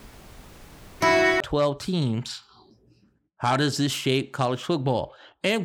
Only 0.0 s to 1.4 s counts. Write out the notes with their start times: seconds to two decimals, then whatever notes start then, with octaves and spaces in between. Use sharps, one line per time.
1.02 E4 F#4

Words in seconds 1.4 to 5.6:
12 teams, how does this shape college football? And